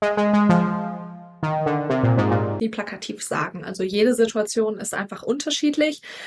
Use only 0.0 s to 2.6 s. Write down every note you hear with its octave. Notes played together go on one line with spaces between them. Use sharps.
G#3
G#3
G#3
F3
D#3
D3
C3
A#2
G#2
A#2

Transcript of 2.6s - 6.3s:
nie plakativ sagen. Also jede Situation ist einfach unterschiedlich.